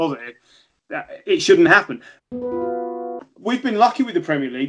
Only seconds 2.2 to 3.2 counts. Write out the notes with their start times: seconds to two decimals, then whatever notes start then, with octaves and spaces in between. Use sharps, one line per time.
2.32 B3
2.42 B4
2.52 F4
2.62 F#4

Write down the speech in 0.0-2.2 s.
positive, it shouldn't happen.